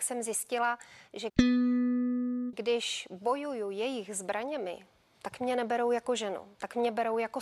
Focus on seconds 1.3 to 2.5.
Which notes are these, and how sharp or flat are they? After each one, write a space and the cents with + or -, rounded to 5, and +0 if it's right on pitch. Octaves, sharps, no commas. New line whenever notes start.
B3 +0